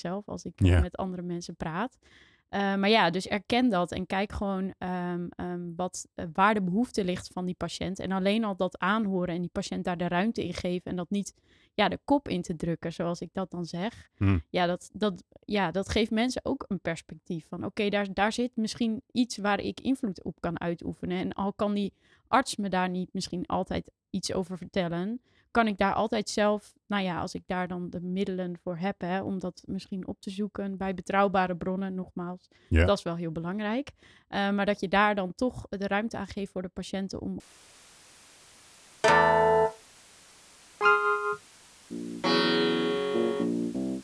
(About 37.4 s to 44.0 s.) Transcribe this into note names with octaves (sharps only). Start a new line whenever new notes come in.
E2 A3
G#4 C6 D#6 F6
A#1
E2 C#3 F#3
E2
A#2
A#1
C2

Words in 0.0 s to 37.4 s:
zelf, als ik yeah. met andere mensen praat. Uh, maar ja, dus erken dat en kijk gewoon um, um, wat, uh, waar de behoefte ligt van die patiënt. En alleen al dat aanhoren en die patiënt daar de ruimte in geven. En dat niet ja, de kop in te drukken, zoals ik dat dan zeg. Hmm. Ja, dat, dat, ja, dat geeft mensen ook een perspectief van... oké, okay, daar, daar zit misschien iets waar ik invloed op kan uitoefenen. En al kan die arts me daar niet misschien altijd iets over vertellen kan ik daar altijd zelf, nou ja, als ik daar dan de middelen voor heb, hè, om dat misschien op te zoeken bij betrouwbare bronnen, nogmaals, ja. dat is wel heel belangrijk. Uh, maar dat je daar dan toch de ruimte aan geeft voor de patiënten om,